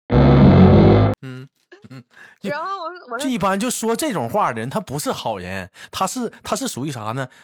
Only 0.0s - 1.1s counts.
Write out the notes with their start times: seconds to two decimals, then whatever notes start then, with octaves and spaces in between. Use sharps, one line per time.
0.12 C#2 B2
0.42 F#1 F#2 C#3 G#3 B3
0.57 F#3 A3
0.72 G#1 G#2 E3 G#3